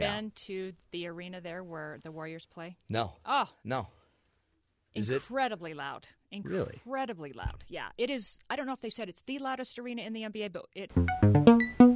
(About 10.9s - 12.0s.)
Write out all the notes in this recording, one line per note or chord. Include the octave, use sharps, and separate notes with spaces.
F2
F#5
G#2
D3
A#3
B6
B3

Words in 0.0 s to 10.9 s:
been to the arena there where the Warriors play? No. Oh, No. Is it? incredibly loud. Really? Incredibly loud. Yeah, it is. I don't know if they said it's the loudest arena in the NBA, but it